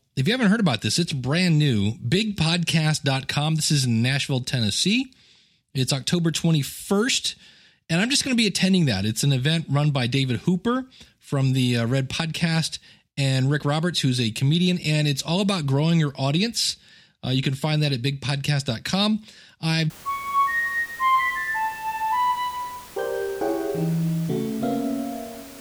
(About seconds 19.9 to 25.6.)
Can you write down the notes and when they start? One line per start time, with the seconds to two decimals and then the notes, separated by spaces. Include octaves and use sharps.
20.06 C#6
20.47 A#6
21.00 C6
21.19 B6
21.35 A6
21.54 A5
22.12 B5
22.35 B5
22.96 G4 A#4 C5 D5 G6
23.41 E4 G4 G#4 C#5 F#5 G5
23.75 E3 D#4
24.29 C#3 A3 F#4
24.62 A#3 B3 C#4 E5 F5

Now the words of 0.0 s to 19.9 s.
if you haven't heard about this, it's brand new. Bigpodcast.com. This is in Nashville, Tennessee. It's October 21st and I'm just going to be attending that. It's an event run by David Hooper from the uh, Red Podcast and Rick Roberts, who's a comedian, and it's all about growing your audience. Uh, you can find that at bigpodcast.com. I've